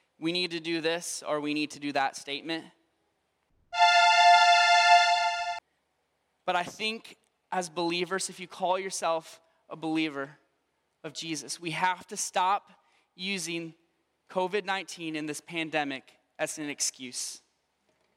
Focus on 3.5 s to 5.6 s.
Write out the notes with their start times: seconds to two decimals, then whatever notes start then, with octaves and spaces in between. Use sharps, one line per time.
3.72 F5 A5